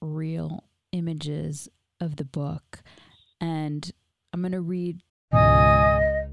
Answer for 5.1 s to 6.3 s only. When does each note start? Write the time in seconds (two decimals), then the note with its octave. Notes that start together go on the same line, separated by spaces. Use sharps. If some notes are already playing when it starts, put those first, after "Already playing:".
5.33 C#2 G#2 B2 E3 D#5 G#5 D#6